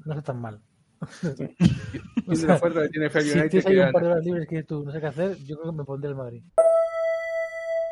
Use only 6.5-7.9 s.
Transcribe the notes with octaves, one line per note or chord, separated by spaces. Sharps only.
E5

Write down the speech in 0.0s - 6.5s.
no está tan mal. Tiene la fuerza que tiene Si United tienes que ahí un par de horas libres que tú no sé qué hacer, yo creo que me pondré el Madrid.